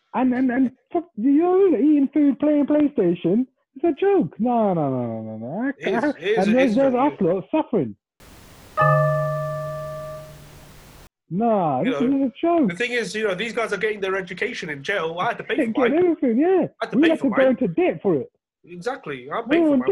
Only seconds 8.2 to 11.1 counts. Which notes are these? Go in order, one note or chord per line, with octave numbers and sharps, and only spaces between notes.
D3 D#5 G#5 D6 D#6 A6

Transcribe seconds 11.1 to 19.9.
Nah, You this know, is a joke. The thing is, you know, these guys are getting their education in jail. I had to pay for mine. everything, yeah. I had to We pay have for to go into debt for it. Exactly, I paid for in mine.